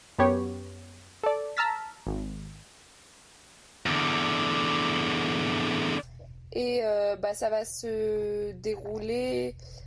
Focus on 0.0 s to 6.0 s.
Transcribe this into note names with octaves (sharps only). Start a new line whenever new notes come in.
F#2 B3 G4 C#5
A4 D5
A5 A#5 E6 F6 A6 B6
G#1
E2 D3